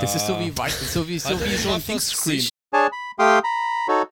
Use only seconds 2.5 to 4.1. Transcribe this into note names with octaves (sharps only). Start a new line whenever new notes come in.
D4 G#4 C#5 G#5 A5
B5
A3 G4 F5 G5 C6 D#6
A#5 B5
D#4 F#4 A4 C#5